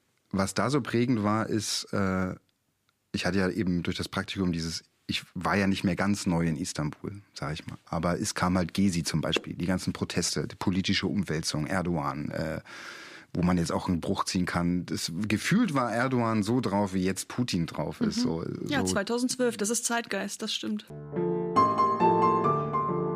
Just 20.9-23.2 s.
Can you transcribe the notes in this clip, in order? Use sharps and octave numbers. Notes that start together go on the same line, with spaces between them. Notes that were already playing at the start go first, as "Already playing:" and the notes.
Already playing: D2
D3 F3
A1 C6
C6
A2 F3 A5
C6
D2 D6
C6
D3 F3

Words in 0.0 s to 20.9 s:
was da so prägend war, ist, äh, ich hatte ja eben durch das Praktikum dieses ich war ja nicht mehr ganz neu in Istanbul, sage ich mal. Aber es kam halt Gezi zum Beispiel, die ganzen Proteste, die politische Umwälzung, Erdogan, äh, wo man jetzt auch einen Bruch ziehen kann. Das, gefühlt war Erdogan so drauf, wie jetzt Putin drauf ist. Mhm. So, ja, so. 2012, das ist Zeitgeist, das stimmt.